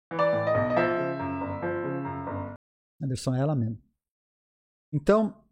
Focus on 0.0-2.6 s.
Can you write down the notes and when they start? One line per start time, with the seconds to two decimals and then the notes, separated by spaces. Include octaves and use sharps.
0.11 E3
0.19 D5
0.33 A2
0.47 D#5
0.55 B1
0.70 D#5
0.76 F3 E5
0.97 C#3
1.19 F#2
1.41 G1
1.62 F3
1.84 C#3
2.05 F#2
2.27 G1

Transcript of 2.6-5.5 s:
Anderson é ela mesmo. Então,